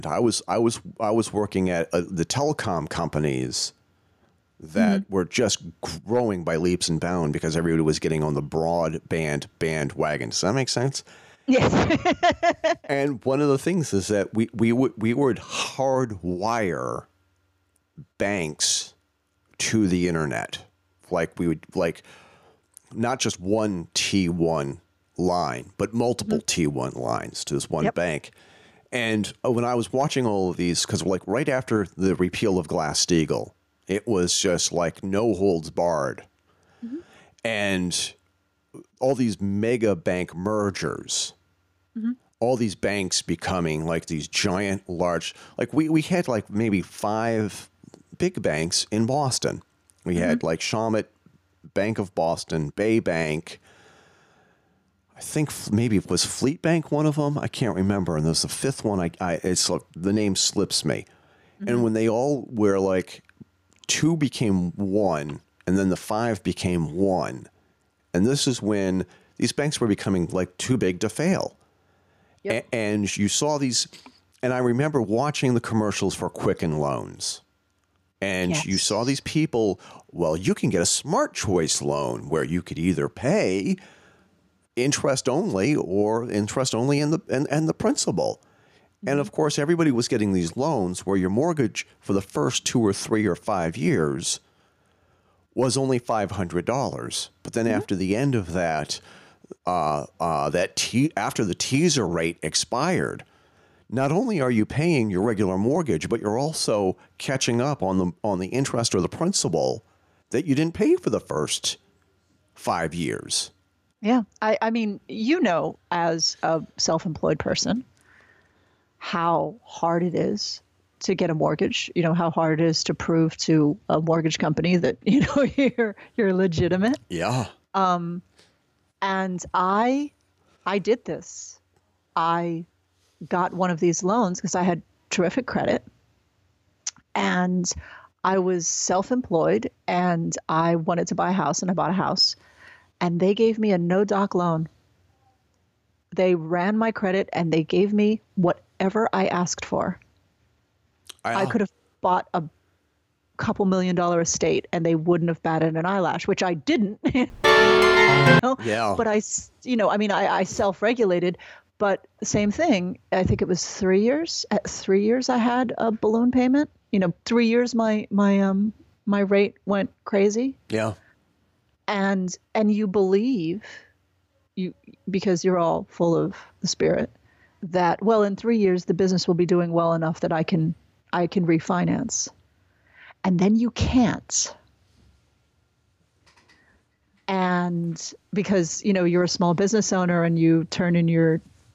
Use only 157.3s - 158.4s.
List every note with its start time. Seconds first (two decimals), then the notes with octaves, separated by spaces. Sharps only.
157.44 D4 F#4 A4 D5 E5 C#6
157.82 C6
157.96 A4 A#5
158.08 C#3 F5
158.26 E2 C5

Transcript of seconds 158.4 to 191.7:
know. Yeah. But I, you know, I mean, I, I self regulated, but same thing. I think it was three years. At three years, I had a balloon payment. You know, three years, my my um my rate went crazy, Yeah. and and you believe you because you're all full of the spirit that well in three years the business will be doing well enough that I can I can refinance and then you can't and because you know you're a small business owner and you turn in your